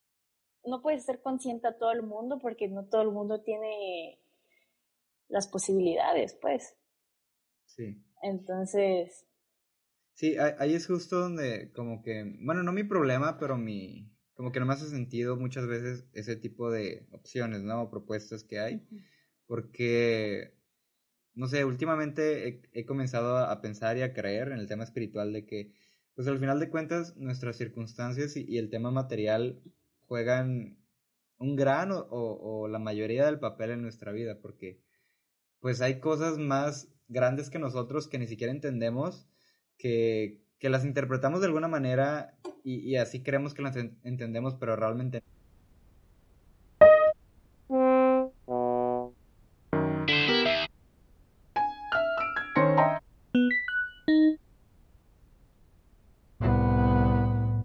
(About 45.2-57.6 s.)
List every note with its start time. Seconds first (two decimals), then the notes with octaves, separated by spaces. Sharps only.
46.81 D#5
47.71 C4
48.50 B2
49.73 F#2 D#3
50.08 D3 E4 C5
50.28 B3 E4 G4 A#4
50.46 D#2 E5
51.56 G#5
51.92 E5 F6
52.17 E6 D7
52.36 G#6
52.55 D#3 C#4 C5 C6 A#6 C#7
52.77 D#5 E5 G5 A#5 C6
53.35 B3
53.51 B6
53.68 F#6
54.08 D#4
56.40 C2 A2 B3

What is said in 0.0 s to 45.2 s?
no puedes ser consciente a todo el mundo porque no todo el mundo tiene las posibilidades, pues. Sí. Entonces. Sí, ahí es justo donde como que, bueno, no mi problema, pero mi, como que no me hace sentido muchas veces ese tipo de opciones, ¿no? Propuestas que hay, porque, no sé, últimamente he, comenzado a pensar y a creer en el tema espiritual de que, pues al final de cuentas, nuestras circunstancias y, el tema material juegan un gran o, o, la mayoría del papel en nuestra vida, porque pues hay cosas más grandes que nosotros que ni siquiera entendemos, que, que las interpretamos de alguna manera y, así creemos que las entendemos, pero realmente